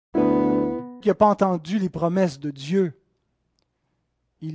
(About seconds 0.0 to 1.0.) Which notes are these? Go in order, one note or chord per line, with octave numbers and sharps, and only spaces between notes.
D2 B3 E4 B4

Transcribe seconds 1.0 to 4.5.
qui n'a pas entendu les promesses de Dieu. Il